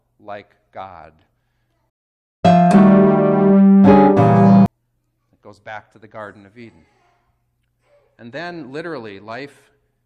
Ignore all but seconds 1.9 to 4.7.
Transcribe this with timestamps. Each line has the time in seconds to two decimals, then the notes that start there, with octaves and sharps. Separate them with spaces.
2.44 F3 E5
2.73 D#3 G3 A3 F#4
3.84 D3 C#4 G#4
4.17 A#2 C#3 E3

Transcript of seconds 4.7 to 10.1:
It goes back to the Garden of Eden. And then, literally, life